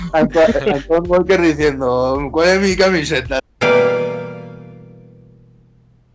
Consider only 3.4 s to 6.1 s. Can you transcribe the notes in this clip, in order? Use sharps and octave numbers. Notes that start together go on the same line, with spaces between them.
B2 E3 G3 A#3 D5 F5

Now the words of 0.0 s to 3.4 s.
Antoine Antoine Walker diciendo, ¿cuál es mi camiseta?